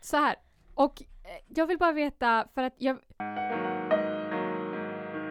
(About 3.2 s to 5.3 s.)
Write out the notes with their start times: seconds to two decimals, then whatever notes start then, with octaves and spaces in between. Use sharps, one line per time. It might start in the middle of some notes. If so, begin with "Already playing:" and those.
Already playing: G#2 F#5
3.36 F#5
3.50 D#3 F#3 A#3
3.64 F#5
3.91 G#2 D#5
4.31 D#3 F#3 A#3
4.73 G#2
5.14 D#3